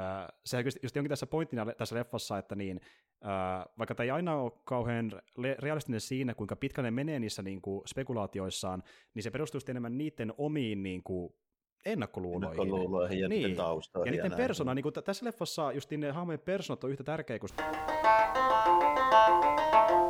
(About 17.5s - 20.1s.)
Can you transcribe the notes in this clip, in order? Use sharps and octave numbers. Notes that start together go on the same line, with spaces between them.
D#3
D#3
D#4
A3
D#3
C4
A3
F3
D3
C4
A3
F3
D3
D#4
A3
F3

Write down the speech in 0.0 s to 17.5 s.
se just jonkin tässä pointtina tässä leffassa, että niin, vaikka tämä ei aina ole kauhean realistinen siinä, kuinka pitkälle ne menee niissä niin kuin spekulaatioissaan, niin se perustuu enemmän niiden omiin niin kuin, ennakkoluuloihin. Ennakkoluuloihin ja niin. niiden Ja niiden persona, niin kuin tässä leffassa just ne hahmojen personat on yhtä tärkeä kuin